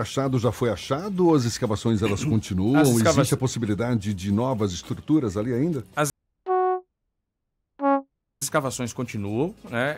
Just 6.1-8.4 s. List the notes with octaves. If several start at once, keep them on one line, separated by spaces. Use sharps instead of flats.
F#4
C#4